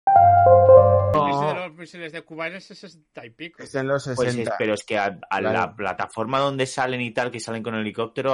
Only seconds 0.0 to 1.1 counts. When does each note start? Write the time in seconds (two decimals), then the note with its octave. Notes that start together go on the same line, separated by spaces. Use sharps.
0.07 G5
0.16 G2 F5
0.46 G2 C5
0.69 C5
0.77 G2 D5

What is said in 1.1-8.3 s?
el crisis de los misiles de Cuba es el 60 y pico. Es en los Pues es- 60. pero es que a, a la plataforma donde salen y tal, que salen con helicóptero,